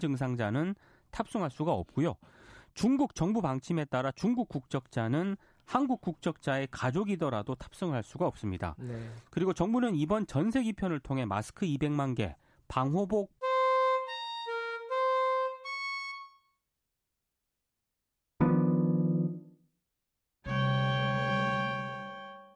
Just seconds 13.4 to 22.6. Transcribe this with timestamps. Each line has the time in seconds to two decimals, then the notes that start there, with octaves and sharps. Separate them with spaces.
13.43 C5
14.08 A#5
14.48 A#4
14.90 C5
15.65 C#6
18.40 D#3 F3 B3 D4
20.46 D2 C3 G3 C#5 G5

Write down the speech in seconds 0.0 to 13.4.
증상자는 탑승할 수가 없고요. 중국 정부 방침에 따라 중국 국적자는 한국 국적자의 가족이더라도 탑승을 할 수가 없습니다. 네. 그리고 정부는 이번 전세기 편을 통해 마스크 200만 개, 방호복,